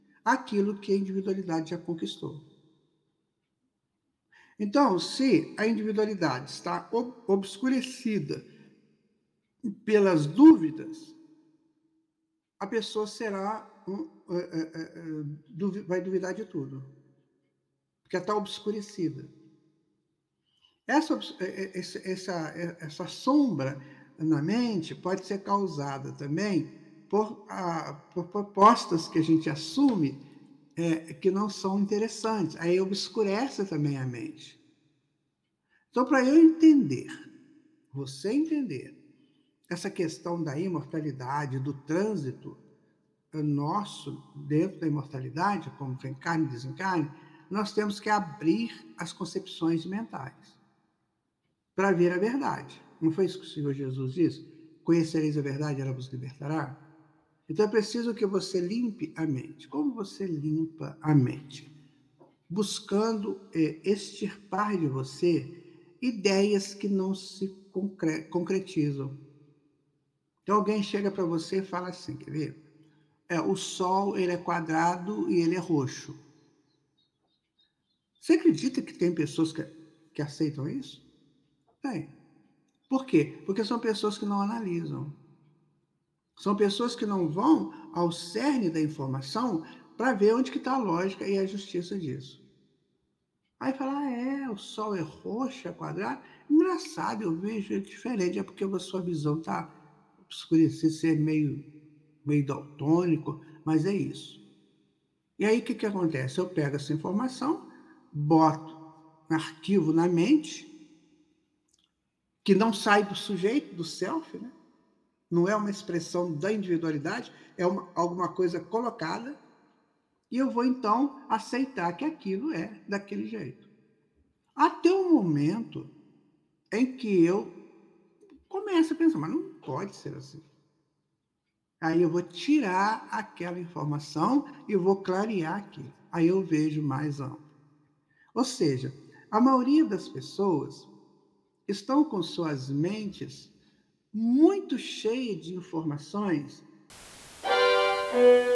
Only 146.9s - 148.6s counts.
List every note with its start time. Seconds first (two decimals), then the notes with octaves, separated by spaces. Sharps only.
147.46 G4 B4 D5 G5 C6 F6
148.14 B3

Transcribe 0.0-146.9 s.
aquilo que a individualidade já conquistou. Então, se a individualidade está obscurecida pelas dúvidas, a pessoa será é, é, é, vai duvidar de tudo, porque está obscurecida. Essa, essa, essa sombra na mente pode ser causada também por, a, por propostas que a gente assume é, que não são interessantes. Aí obscurece também a mente. Então, para eu entender, você entender essa questão da imortalidade, do trânsito nosso dentro da imortalidade, como encarne e desencarne, nós temos que abrir as concepções mentais para ver a verdade. Não foi isso que o Senhor Jesus disse? Conhecereis a verdade, ela vos libertará? Então é preciso que você limpe a mente. Como você limpa a mente? Buscando é, extirpar de você ideias que não se concre concretizam. Então alguém chega para você e fala assim, quer ver? É, o Sol ele é quadrado e ele é roxo. Você acredita que tem pessoas que, que aceitam isso? Tem. Por quê? Porque são pessoas que não analisam. São pessoas que não vão ao cerne da informação para ver onde que está a lógica e a justiça disso. Aí fala, ah, é, o sol é roxo, é quadrado. Engraçado, eu vejo diferente, é porque a sua visão está obscurecida, meio, meio daltônico, mas é isso. E aí o que, que acontece? Eu pego essa informação, boto um arquivo na mente, que não sai do sujeito, do self, né? Não é uma expressão da individualidade, é uma, alguma coisa colocada, e eu vou então aceitar que aquilo é daquele jeito. Até o momento em que eu começo a pensar, mas não pode ser assim. Aí eu vou tirar aquela informação e vou clarear aqui. Aí eu vejo mais amplo. Ou seja, a maioria das pessoas estão com suas mentes muito cheia de informações